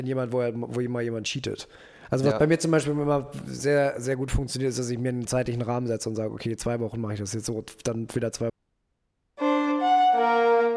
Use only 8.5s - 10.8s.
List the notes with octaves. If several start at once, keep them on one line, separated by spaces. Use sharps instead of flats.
D4 C5
F#5
A#3 A#4